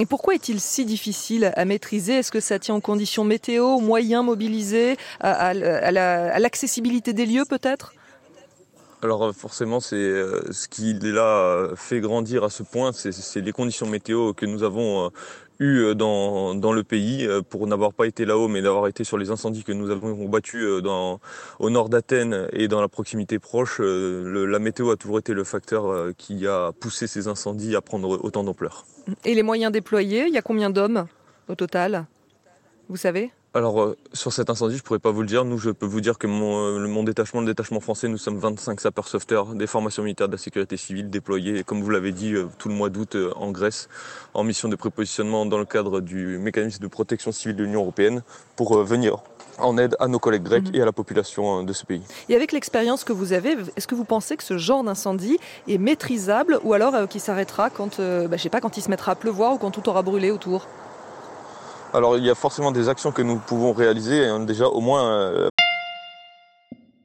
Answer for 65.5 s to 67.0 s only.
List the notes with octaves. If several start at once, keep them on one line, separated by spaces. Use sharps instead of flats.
F5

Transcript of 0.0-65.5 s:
Et pourquoi est-il si difficile à maîtriser? Est-ce que ça tient aux conditions météo, aux moyens mobilisés, à, l'accessibilité des lieux peut-être? Alors forcément, c'est ce qui là fait grandir à ce point, c'est les conditions météo que nous avons eu euh, dans, dans le pays euh, pour n'avoir pas été là-haut mais d'avoir été sur les incendies que nous avons battus euh, dans, au nord d'Athènes et dans la proximité proche, la météo a toujours été le facteur qui a poussé ces incendies à prendre autant d'ampleur. Et les moyens déployés, il y a combien d'hommes au total? Vous savez? Alors euh, sur cet incendie, je pourrais pas vous le dire. Nous, je peux vous dire que mon, euh, mon détachement, le détachement français, nous sommes 25 sapeurs-sauveteurs des formations militaires de la sécurité civile déployés, comme vous l'avez dit, euh, tout le mois d'août en Grèce, en mission de prépositionnement dans le cadre du mécanisme de protection civile de l'Union européenne, pour venir en aide à nos collègues grecs mhm. et à la population de ce pays. Et avec l'expérience que vous avez, est-ce que vous pensez que ce genre d'incendie est maîtrisable ou alors qu'il s'arrêtera quand, bah, je sais pas, quand il se mettra à pleuvoir ou quand tout aura brûlé autour? Alors il y a forcément des actions que nous pouvons réaliser, déjà au moins euh,